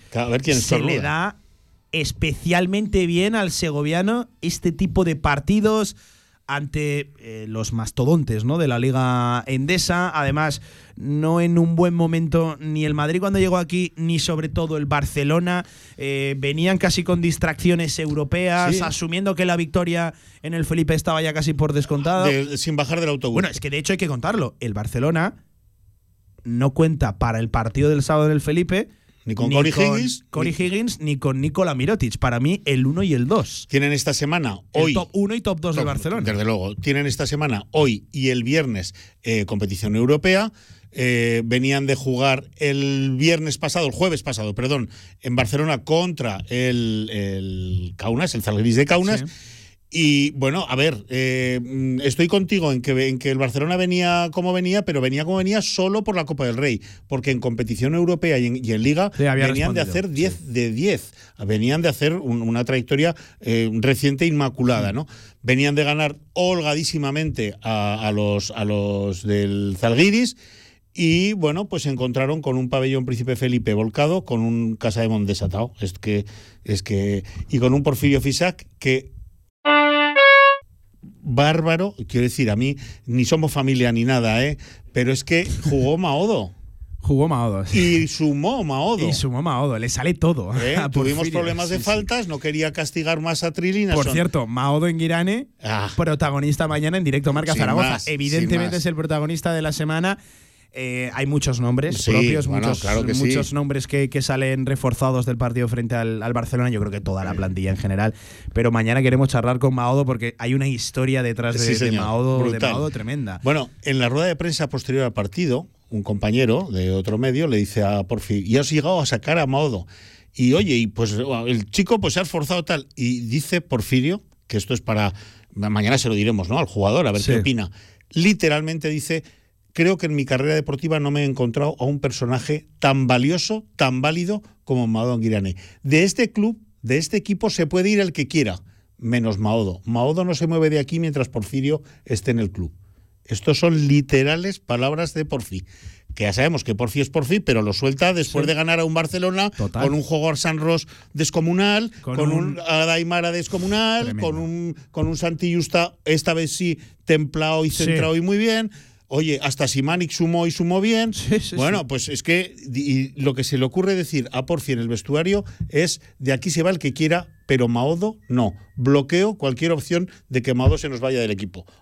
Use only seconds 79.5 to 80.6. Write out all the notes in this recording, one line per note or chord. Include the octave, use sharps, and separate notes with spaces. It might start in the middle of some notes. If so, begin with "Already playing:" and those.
D4
C#5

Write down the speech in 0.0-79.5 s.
A ver quién Se le da especialmente bien al segoviano este tipo de partidos ante eh, los mastodontes ¿no? de la Liga Endesa. Además, no en un buen momento ni el Madrid cuando llegó aquí, ni sobre todo el Barcelona. Eh, venían casi con distracciones europeas, asumiendo que la victoria en el Felipe estaba ya casi por descontado. sin bajar del autobús. Bueno, es que de hecho hay que contarlo. El Barcelona no cuenta para el partido del sábado en el Felipe ni con Corey Higgins. Corey Higgins, ni con Nikola Mirotic. Para mí, el 1 y el 2. Tienen esta semana, hoy. top 1 y top 2 de Barcelona. Desde luego. Tienen esta semana, hoy y el viernes, eh, competición europea. Eh, venían de jugar el viernes pasado, el jueves pasado, perdón, en Barcelona contra el, el Kaunas, el Zalgiris de Kaunas. Y bueno, a ver, eh, estoy contigo en que, en que el Barcelona venía como venía, pero venía como venía solo por la Copa del Rey, porque en competición europea y en, Liga venían de hacer 10 de 10, venían de hacer una trayectoria eh, reciente inmaculada, ¿no? Venían de ganar holgadísimamente a, los, a los del Zalgiris. Y bueno, pues se encontraron con un pabellón Príncipe Felipe volcado, con un Casa de desatado. Es que, es que, y con un Porfirio Fisac que